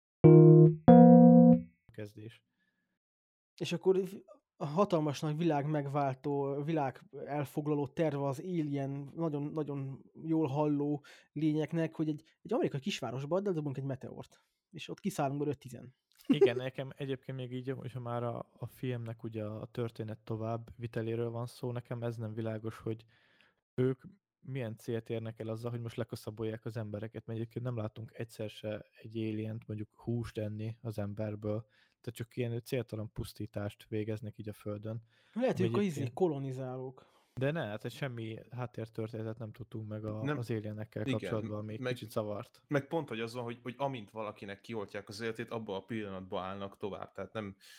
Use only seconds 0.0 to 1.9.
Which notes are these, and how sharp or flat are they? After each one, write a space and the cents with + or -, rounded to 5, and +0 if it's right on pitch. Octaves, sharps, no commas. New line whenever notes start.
D#3 +10 F4 +0
F3 -20 A#3 +45 C5 -30